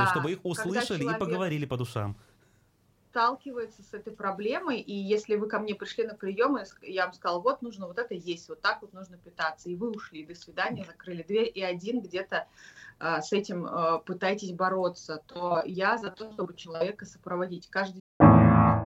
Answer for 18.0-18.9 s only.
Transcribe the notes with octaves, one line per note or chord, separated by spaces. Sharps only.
G#1 E2 A2